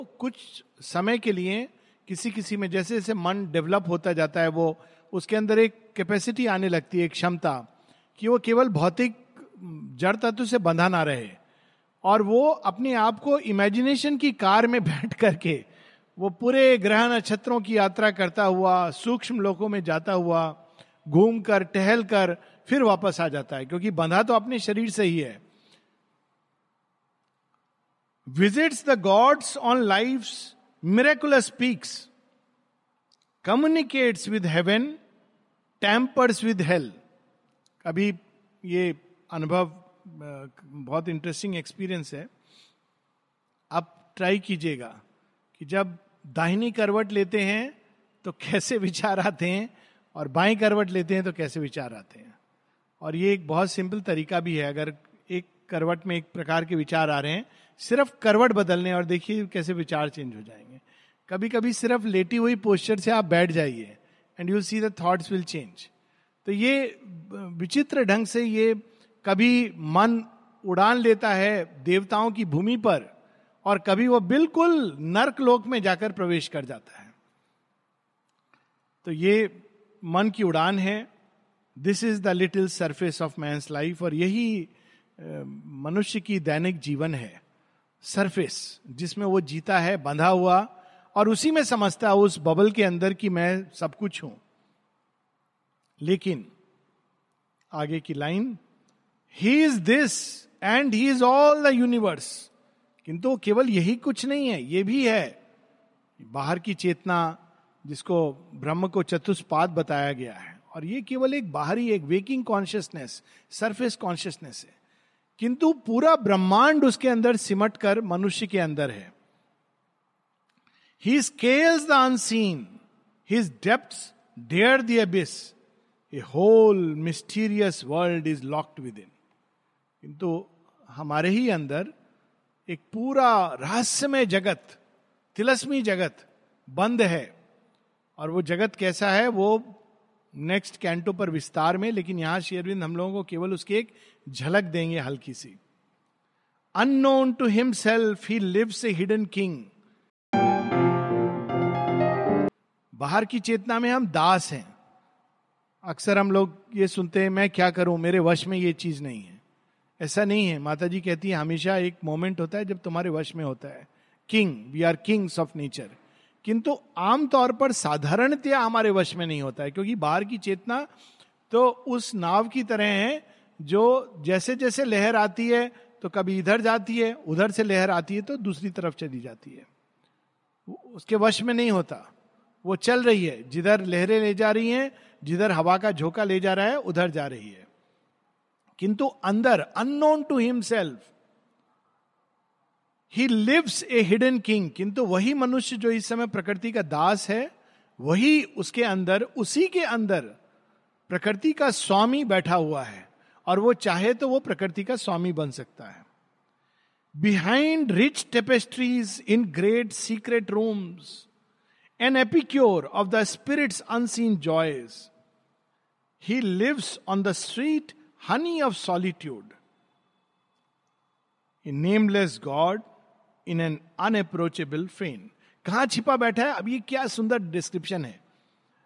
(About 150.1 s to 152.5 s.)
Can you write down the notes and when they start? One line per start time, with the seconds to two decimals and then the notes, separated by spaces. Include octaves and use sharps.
150.33 A#2 G3 G5
150.46 G#5
150.71 C3 F3 F5
151.10 A#2 F3
151.49 C3 F3 F5
151.62 F5
151.75 G#5
151.87 C3 F3 F5
152.00 D#5
152.13 G4
152.26 D3 G3 G#4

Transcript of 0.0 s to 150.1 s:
कुछ समय के लिए किसी किसी में जैसे जैसे मन डेवलप होता जाता है वो उसके अंदर एक कैपेसिटी आने लगती है एक क्षमता कि वो केवल भौतिक जड़ तत्व से बंधा ना रहे और वो अपने आप को इमेजिनेशन की कार में बैठ करके वो पूरे ग्रह नक्षत्रों की यात्रा करता हुआ, सूक्ष्म लोकों में जाता हुआ घूम कर टहल कर फिर वापस आ जाता है, क्योंकि बंधा तो अपने शरीर से ही है। Visits the gods on life miraculous peaks communicates with heaven tempers with hell कभी ये अनुभव बहुत इंटरेस्टिंग एक्सपीरियंस है। आप ट्राई कीजिएगा कि जब दाहिनी करवट लेते हैं तो कैसे विचार आते हैं और बाएँ करवट लेते हैं तो कैसे विचार आते हैं? और ये एक बहुत सिंपल तरीका भी है। अगर एक करवट में एक प्रकार के विचार आ रहे हैं, सिर्फ़ करवट बदलने और देखिए कैसे विचार चेंज हो जाएँगे। कभी कभी सिर्फ़ लेटी हुई पोस्चर से आप बैठ जाइए and you see the thoughts will change तो ये विचित्र ढंग से ये कभी मन उड़ान लेता है देवताओं की भूमि पर और कभी वो बिल्कुल नर्क लोक में जाकर प्रवेश कर जाता है। तो ये मन की उड़ान है। This is the little surface of man's life और यही मनुष्य की दैनिक जीवन है। सरफेस जिसमें वो जीता है, बंधा हुआ और उसी में समझता है, उस बबल के अंदर कि मैं सब कुछ हूँ। लेकिन आगे की line he is this and he is all the universe किंतु केवल यही कुछ नहीं है, ये भी है। बाहर की चेतना जिसको ब्रह्म को चतुष्पाद बताया गया है। और ये केवल एक बाहरी, एक वेकिंग कॉन्शियसनेस सरफेस कॉन्शियसनेस है। किंतु पूरा ब्रह्मांड उसके अंदर सिमट कर मनुष्य के अंदर है। He scales the unseen his depth dare the abyss a whole mysterious world is locked within किंतु हमारे ही अंदर एक पूरा रहस्यमय जगत, तिलस्मी जगत बंद है। और वो जगत कैसा है, वो नेक्स्ट कैंटो पर विस्तार में, लेकिन यहाँ शेरविंद हम लोगों को केवल उसकी एक झलक देंगे हल्की सी। Unknown to himself he lives a hidden king